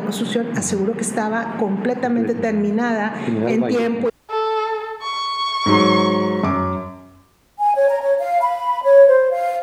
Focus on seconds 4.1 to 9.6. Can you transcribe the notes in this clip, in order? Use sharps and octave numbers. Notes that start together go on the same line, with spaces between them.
A4
C#6
G#2 F#3
F#2 D6
G#5
C#5
A#5
C#5
F5
B5
C#5
C5
F5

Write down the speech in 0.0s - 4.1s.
construcción aseguró que estaba completamente terminada en tiempo